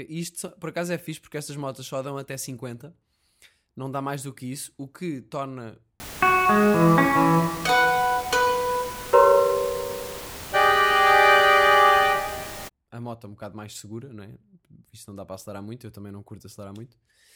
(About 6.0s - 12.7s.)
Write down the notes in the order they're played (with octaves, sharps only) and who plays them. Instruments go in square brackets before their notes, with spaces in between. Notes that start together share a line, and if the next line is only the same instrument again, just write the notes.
[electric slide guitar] F#4
G#3
E3
C#4
E3
[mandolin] B4 F#5
B4
[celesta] G4 A#4 B4 C#5 A#5 C6
[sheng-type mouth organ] G4 G#4 D5 D#5 G5 F#6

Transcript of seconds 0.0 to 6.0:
E isto, por acaso, é fixe porque estas motas só dão até 50, não dá mais do que isso, o que torna